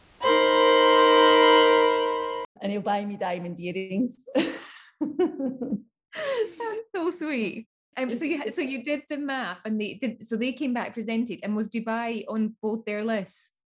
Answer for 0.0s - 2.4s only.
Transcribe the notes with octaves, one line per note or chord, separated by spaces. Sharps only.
D#4 A#4 C5 B5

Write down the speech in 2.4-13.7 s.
And he'll buy me diamond earrings. That's so sweet. Um, so you so you did the map and they did so they came back presented and was Dubai on both their lists?